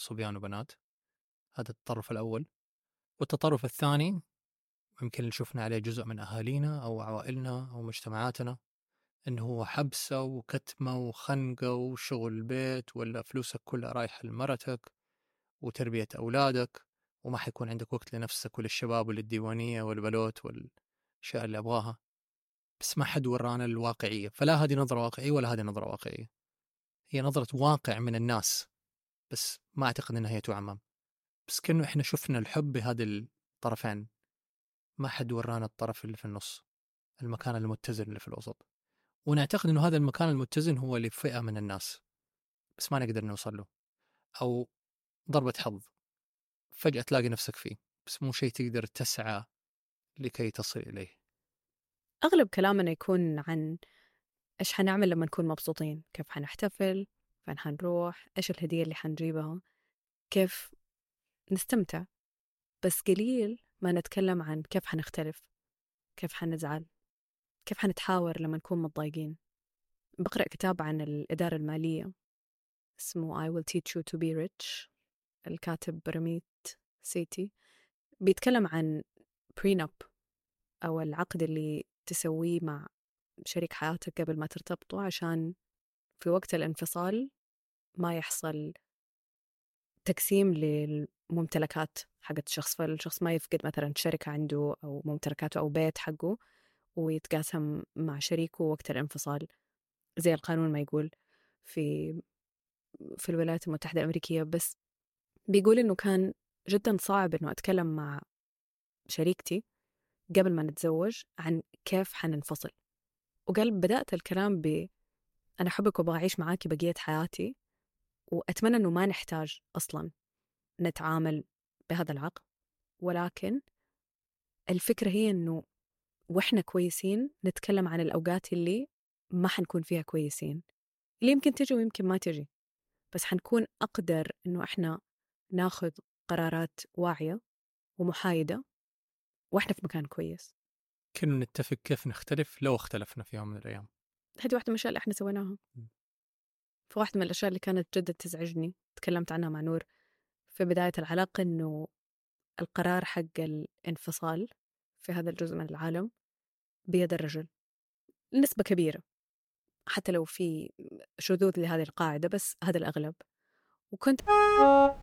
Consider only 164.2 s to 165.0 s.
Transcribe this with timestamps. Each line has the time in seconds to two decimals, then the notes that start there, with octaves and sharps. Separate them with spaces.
164.28 G#4 G#5
164.59 C#4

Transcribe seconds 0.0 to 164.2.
صبيان وبنات. هذا التطرف الأول. والتطرف الثاني يمكن اللي شفنا عليه جزء من أهالينا أو عوائلنا أو مجتمعاتنا إنه هو حبسة وكتمة وخنقة وشغل البيت ولا فلوسك كلها رايحة لمرتك وتربية أولادك وما حيكون عندك وقت لنفسك وللشباب وللديوانية والبلوت والاشياء اللي أبغاها بس ما حد ورانا الواقعية. فلا هذه نظرة واقعية ولا هذه نظرة واقعية. هي نظرة واقع من الناس بس ما أعتقد إنها هي تعمم. بس كأنه إحنا شفنا الحب بهذه الطرفين. ما حد ورانا الطرف اللي في النص المكان المتزن اللي في الوسط. ونعتقد إنه هذا المكان المتزن هو لفئة من الناس بس ما نقدر نوصل له. أو ضربة حظ فجأة تلاقي نفسك فيه بس مو شيء تقدر تسعى لكي تصل إليه. أغلب كلامنا يكون عن إيش حنعمل لما نكون مبسوطين كيف حنحتفل فين حنروح إيش الهدية اللي حنجيبها كيف نستمتع. بس قليل ما نتكلم عن كيف حنختلف كيف حنزعل كيف حنتحاور لما نكون متضايقين. بقرأ كتاب عن الإدارة المالية اسمه I will teach you to be rich الكاتب رميت سيتي. بيتكلم عن prenup. أو العقد اللي تسويه مع شريك حياتك قبل ما ترتبطوا عشان في وقت الانفصال ما يحصل تقسيم للممتلكات حقت الشخص. فالشخص ما يفقد مثلا شركة عنده أو ممتلكاته أو بيت حقه ويتقاسم مع شريكه وقت الانفصال. زي القانون ما يقول في في الولايات المتحدة الأمريكية. بس بيقول إنه كان جدا صعب إنه أتكلم مع شريكتي قبل ما نتزوج عن كيف حننفصل. وقال بدأت الكلام ب أنا أحبك وأبغى أعيش معاكي بقية حياتي وأتمنى إنه ما نحتاج أصلا نتعامل بهذا العقل. ولكن الفكرة هي إنه وإحنا كويسين نتكلم عن الأوقات اللي ما حنكون فيها كويسين. اللي يمكن تجي ويمكن ما تجي. بس حنكون أقدر إنه إحنا ناخذ قرارات واعية ومحايدة وإحنا في مكان كويس. كنا نتفق كيف نختلف لو اختلفنا في يوم من الأيام. هذه واحدة من الأشياء اللي إحنا سويناها. فواحدة من الأشياء اللي كانت جدا تزعجني. تكلمت عنها مع نور في بداية العلاقة إنه القرار حق الانفصال في هذا الجزء من العالم بيد الرجل. نسبة كبيرة. حتى لو في شذوذ لهذه القاعدة بس هذا الأغلب. وكنت